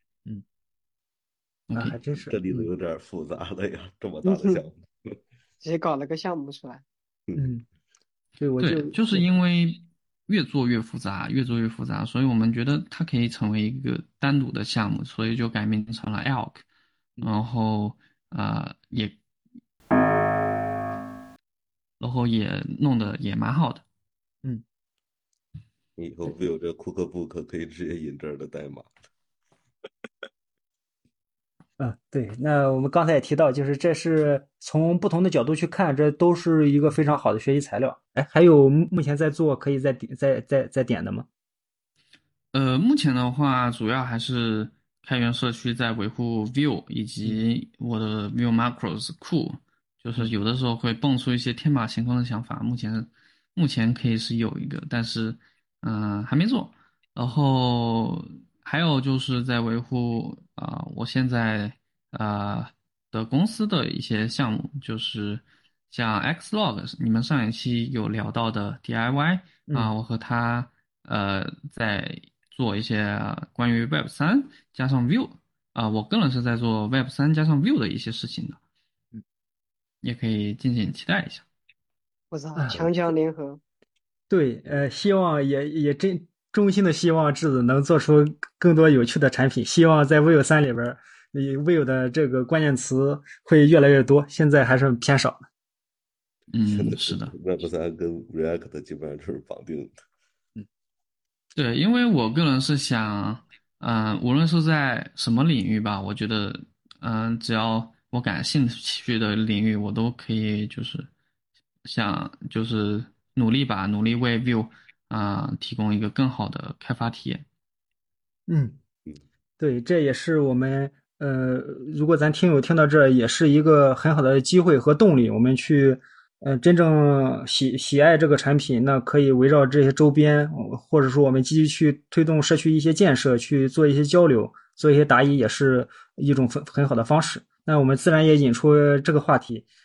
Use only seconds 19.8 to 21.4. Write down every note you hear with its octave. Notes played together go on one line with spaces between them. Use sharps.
G#1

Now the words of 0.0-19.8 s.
嗯，那还真是这例子有点复杂了呀，这么大的项目，直接搞了个项目出来，嗯，对，我就就是因为 越做越复杂，越做越复杂，所以我们觉得它可以成为一个单独的项目，所以就改名成了 Elk，然后啊也，